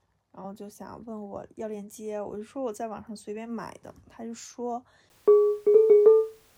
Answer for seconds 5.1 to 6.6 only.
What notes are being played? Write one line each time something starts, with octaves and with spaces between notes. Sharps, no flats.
G#4
G#4
A4
G#4
A4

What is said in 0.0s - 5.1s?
然后就想问我要链接，我就说我在网上随便买的。她就说